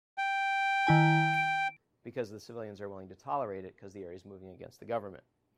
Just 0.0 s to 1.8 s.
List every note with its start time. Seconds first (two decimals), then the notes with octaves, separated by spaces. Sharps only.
0.18 G5
0.87 D#3 E4 G#5
1.34 D7